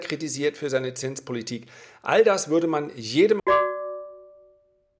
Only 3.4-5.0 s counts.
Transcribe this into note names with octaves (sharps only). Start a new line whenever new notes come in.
F#4 D5 D6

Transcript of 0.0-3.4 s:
kritisiert für seine Zinspolitik. All das würde man jedem